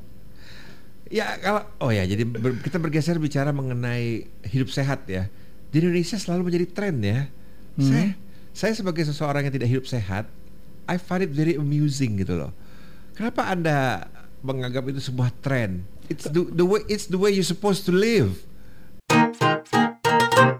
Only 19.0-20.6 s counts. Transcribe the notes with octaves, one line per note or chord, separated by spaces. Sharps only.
D#3 A#3 D#4
D#3 G#3 F4
D#3 A#3 G#4
D#3 A#3 A#4
A#4
A#4
C3 D#3 A#3 C5